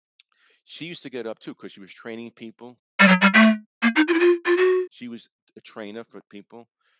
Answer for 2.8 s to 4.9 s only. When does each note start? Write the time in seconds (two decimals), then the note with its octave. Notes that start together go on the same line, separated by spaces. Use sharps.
3.00 G3
3.08 F#3
3.22 G3
3.34 A3
3.83 A#3
3.96 D#4
4.08 F4
4.14 E4
4.20 F4
4.46 F4
4.57 F#4